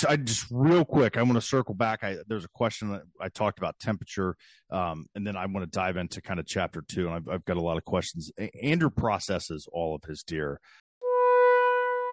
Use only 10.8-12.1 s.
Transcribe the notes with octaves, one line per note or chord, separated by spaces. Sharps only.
B4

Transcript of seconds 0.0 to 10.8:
I just real quick, I want to circle back. I there's a question that I talked about temperature, um, and then I want to dive into kind of chapter two, and I've, I've got a lot of questions. Andrew processes all of his deer.